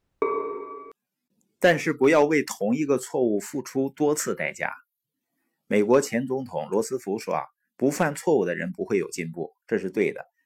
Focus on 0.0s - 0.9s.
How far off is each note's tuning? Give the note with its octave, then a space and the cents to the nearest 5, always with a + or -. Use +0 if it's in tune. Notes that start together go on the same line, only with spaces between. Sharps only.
G#4 -10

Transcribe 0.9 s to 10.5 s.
但是不要为同一个错误付出多次代价。美国前总统罗斯福说：“啊，不犯错误的人不会有进步，这是对的。